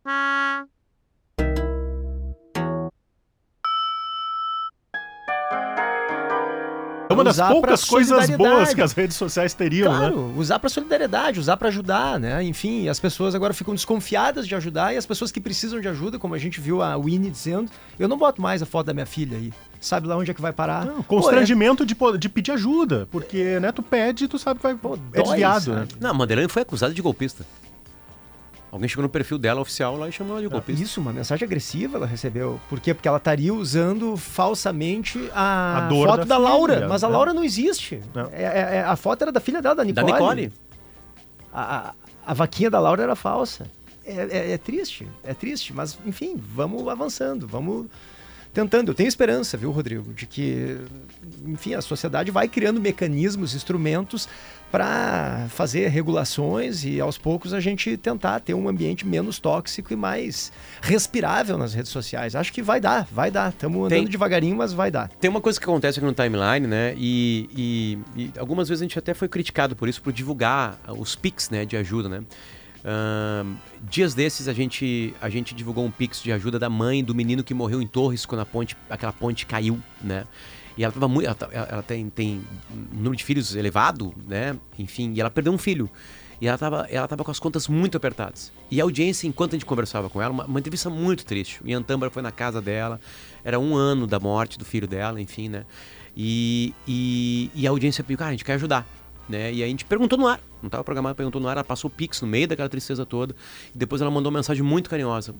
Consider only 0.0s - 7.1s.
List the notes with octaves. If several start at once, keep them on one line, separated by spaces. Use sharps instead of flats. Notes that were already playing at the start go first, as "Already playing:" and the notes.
C#4
C2 D#3 E5
E4
E2 F#4 C#5
E6
G#5
D5 F#5
G#3 C4
F4 G#4 A#4 F#5
D#3 C#4
G4 B4